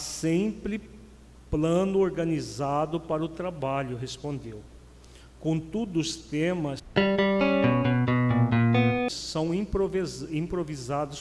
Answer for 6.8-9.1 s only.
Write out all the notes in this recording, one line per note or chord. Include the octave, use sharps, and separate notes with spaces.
G3
G3
C#4
B2
B2
B2
A#2
A#2
B3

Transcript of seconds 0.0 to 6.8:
sempre plano organizado para o trabalho, respondeu. Contudo, os temas